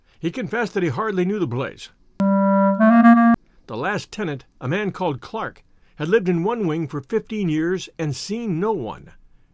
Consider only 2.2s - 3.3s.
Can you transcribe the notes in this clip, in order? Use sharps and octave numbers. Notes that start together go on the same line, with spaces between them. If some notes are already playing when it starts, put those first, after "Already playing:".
Already playing: G3
A3
A#3
A#3
A#3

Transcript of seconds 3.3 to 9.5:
The last tenant, a man called Clark, had lived in one wing for fifteen years and seen no one.